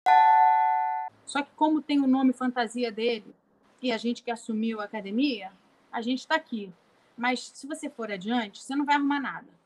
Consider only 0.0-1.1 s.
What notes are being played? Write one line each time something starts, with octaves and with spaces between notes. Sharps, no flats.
F#5 A5